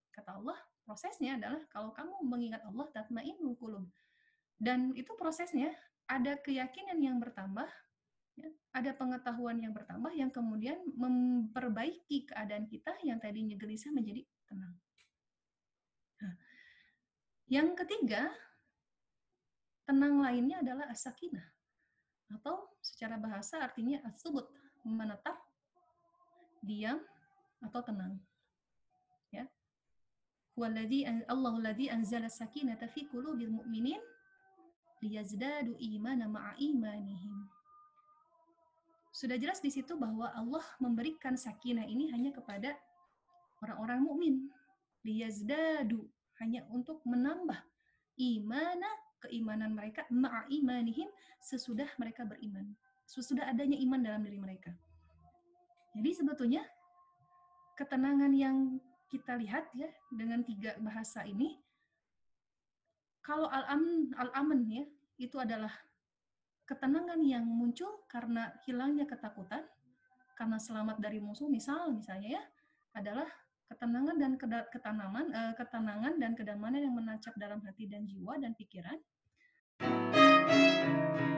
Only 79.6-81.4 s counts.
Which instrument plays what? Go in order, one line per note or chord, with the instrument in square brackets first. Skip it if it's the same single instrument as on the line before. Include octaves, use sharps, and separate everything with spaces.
[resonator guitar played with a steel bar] A2 F#3 B3 E4
[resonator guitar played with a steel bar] D#3 F#3 C#4 E4 G#4 [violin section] D#5
[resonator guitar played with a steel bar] D#3 F#3 C#4 E4 G#4 [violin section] E5
[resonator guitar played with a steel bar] C#3 E3 G#3 D#4
C#3 E3 G#3 D#4